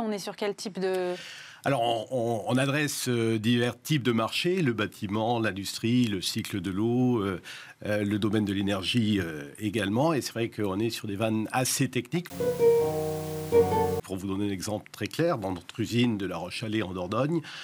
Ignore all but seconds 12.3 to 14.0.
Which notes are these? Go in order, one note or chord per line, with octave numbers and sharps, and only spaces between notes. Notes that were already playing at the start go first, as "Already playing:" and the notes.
Already playing: F2 C#3 F3
B4
A#4
F#2 D#3
F#2 D3 F3 A#4
A4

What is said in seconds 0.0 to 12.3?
On est sur quel type de... Alors, on, on, adresse euh, divers types de marchés, le bâtiment, l'industrie, le cycle de l'eau, euh, euh, le domaine de l'énergie euh, également. Et c'est vrai qu'on est sur des vannes assez techniques.